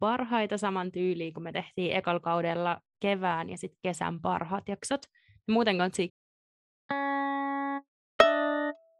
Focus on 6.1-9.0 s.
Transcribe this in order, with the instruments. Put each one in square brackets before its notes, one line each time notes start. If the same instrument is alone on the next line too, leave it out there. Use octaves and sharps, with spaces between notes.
[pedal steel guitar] C#4
[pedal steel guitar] D4 D#5 [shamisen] E5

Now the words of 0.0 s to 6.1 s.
parhaita saman tyyliin, kun me tehtiin ekalla kaudella kevään ja sitten kesän parhaat jaksot. Muuten kannattaa